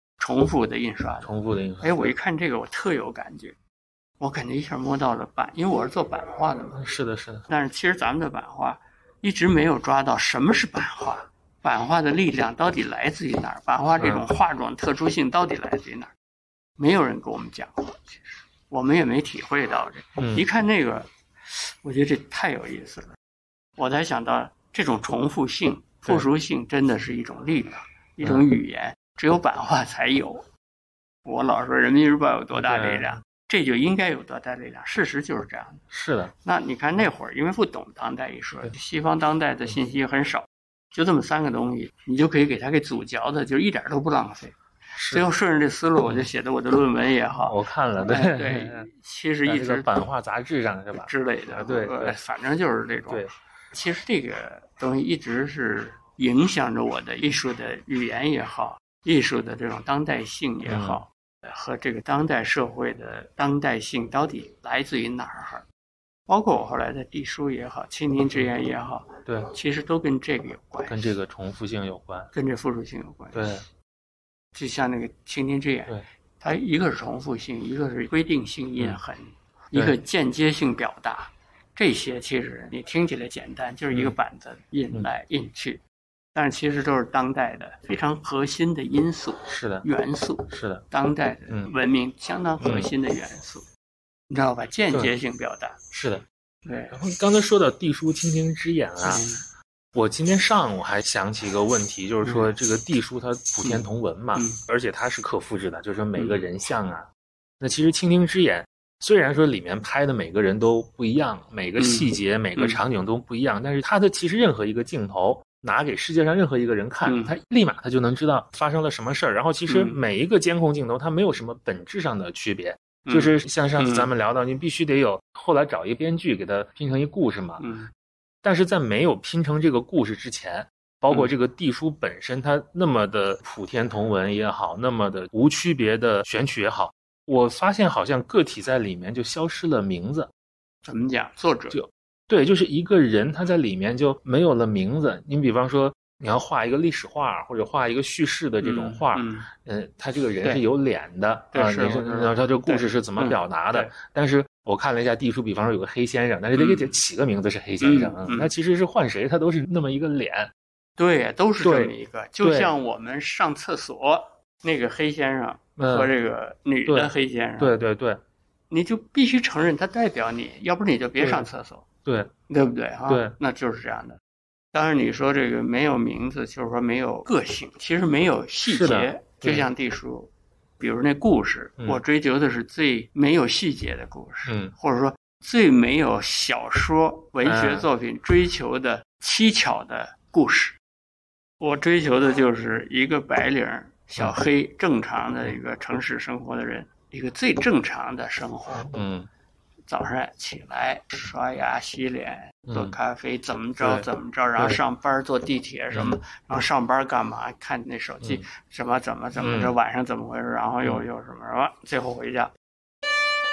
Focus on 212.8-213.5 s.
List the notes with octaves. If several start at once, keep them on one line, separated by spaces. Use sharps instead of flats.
D5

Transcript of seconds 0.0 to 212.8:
重复的印刷，重复的印刷。哎，我一看这个，我特有感觉，我感觉一下摸到了版，因为我是做版画的嘛。是的，是的。但是其实咱们的版画一直没有抓到什么是版画，版画的力量到底来自于哪儿？版画这种画种特殊性到底来自于哪儿？没有人跟我们讲过，其实我们也没体会到这。一看那个。我觉得这太有意思了，我才想到这种重复性、复数性真的是一种力量，一种语言，只有版画才有。我老说《人民日报》有多大力量，这就应该有多大力量。事实就是这样的。是的。那你看那会儿，因为不懂当代艺术，西方当代的信息很少，就这么三个东西，你就可以给它给组嚼的，就一点都不浪费。最后顺着这思路，我就写的我的论文也好，我看了，对对，其实一直版画杂志上是吧之类的，对，反正就是这种。对，其实这个东西一直是影响着我的艺术的语言也好，艺术的这种当代性也好，和这个当代社会的当代性到底来自于哪儿？包括我后来的地书也好，倾听之言也好，对，其实都跟这个有关，跟这个重复性有关，跟这复数性有关，对。就像那个倾听之眼，它一个是重复性，一个是规定性印痕，一个间接性表达。这些其实你听起来简单，就是一个板子印来印去，但是其实都是当代的非常核心的因素，是的，元素是的，当代的文明相当核心的元素，你知道吧？间接性表达。是的，对。然后刚才说到地书倾听之眼啊。我今天上午还想起一个问题，就是说这个地书它普天同文嘛，而且它是可复制的，就是说每个人像啊。那其实《倾听之眼》虽然说里面拍的每个人都不一样，每个细节、每个场景都不一样，但是它的其实任何一个镜头拿给世界上任何一个人看，他立马他就能知道发生了什么事儿。然后其实每一个监控镜头它没有什么本质上的区别，就是像上次咱们聊到，你必须得有后来找一个编剧给他拼成一故事嘛。但是在没有拼成这个故事之前，包括这个地书本身，它那么的普天同文也好，那么的无区别的选取也好，我发现好像个体在里面就消失了名字。怎么讲？作者就对，就是一个人他在里面就没有了名字。你比方说。你要画一个历史画，或者画一个叙事的这种画，嗯，他这个人是有脸的啊，你是然后他这个故事是怎么表达的？但是我看了一下地书，比方说有个黑先生，但是得给起个名字是黑先生，他其实是换谁他都是那么一个脸，对，都是这么一个，就像我们上厕所那个黑先生和这个女的黑先生，对对对，你就必须承认他代表你，要不你就别上厕所，对对不对哈？对，那就是这样的。当然，你说这个没有名字，就是说没有个性。其实没有细节，就像地书，比如那故事，我追求的是最没有细节的故事，或者说最没有小说文学作品追求的蹊跷的故事。我追求的就是一个白领小黑正常的一个城市生活的人，一个最正常的生活。嗯。早上起来刷牙洗脸做咖啡怎么着怎么着，然后上班坐地铁什么，然后上班干嘛看那手机什么怎么怎么着晚上怎么回事，然后又又什么什么，最后回家。